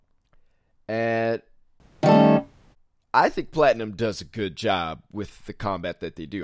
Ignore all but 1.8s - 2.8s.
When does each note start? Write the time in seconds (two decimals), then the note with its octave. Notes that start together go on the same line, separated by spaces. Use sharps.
2.03 D#3
2.06 G3
2.09 A4
2.11 A3
2.14 C#4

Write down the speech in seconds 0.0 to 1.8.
And